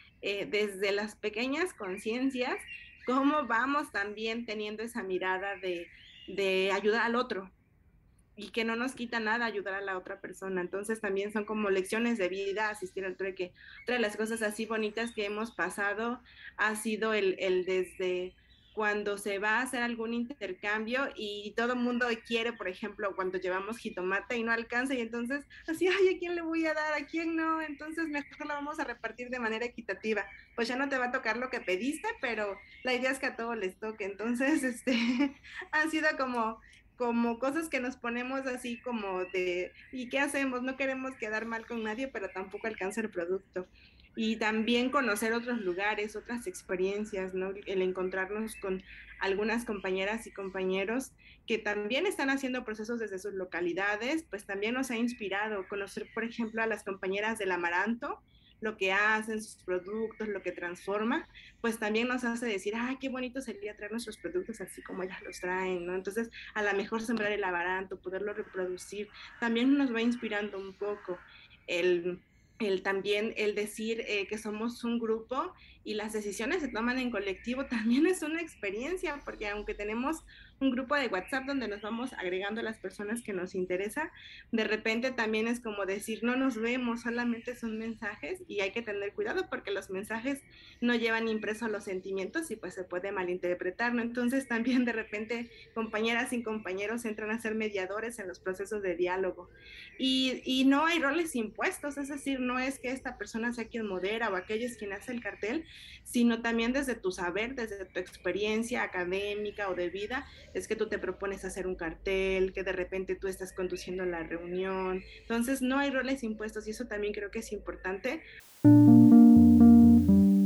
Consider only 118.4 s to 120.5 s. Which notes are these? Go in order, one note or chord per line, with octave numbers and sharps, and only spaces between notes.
A#2 D4
A#3
A#3
F2
A#3
F2
G3